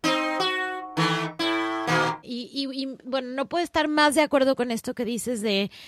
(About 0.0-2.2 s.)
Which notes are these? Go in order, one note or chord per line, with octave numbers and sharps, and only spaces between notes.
C4 D#4
F#4
D#3 E3 A3
A2 E4
A#2 D#3 A#3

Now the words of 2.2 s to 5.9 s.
Y, y, bueno, no puedo estar más de acuerdo con esto que dices de